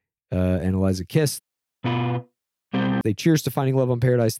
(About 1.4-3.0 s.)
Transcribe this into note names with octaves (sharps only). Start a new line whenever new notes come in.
B2 B3 F4 B4
B2 G3 C4 G4 C5